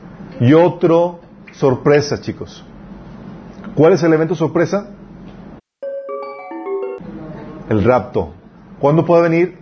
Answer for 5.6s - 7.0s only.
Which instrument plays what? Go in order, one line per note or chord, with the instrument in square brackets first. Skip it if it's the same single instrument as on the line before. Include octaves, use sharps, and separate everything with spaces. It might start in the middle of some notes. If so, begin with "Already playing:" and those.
[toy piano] C#5
G#4
G#5
F#5
E4
G4
B4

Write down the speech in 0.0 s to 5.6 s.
y otro sorpresa, chicos. ¿Cuál es el evento sorpresa?